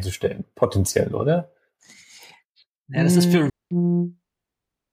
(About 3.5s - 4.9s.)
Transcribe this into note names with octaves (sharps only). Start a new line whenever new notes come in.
F3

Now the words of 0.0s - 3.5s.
zu stellen, potenziell, oder? Ja, das ist für hm.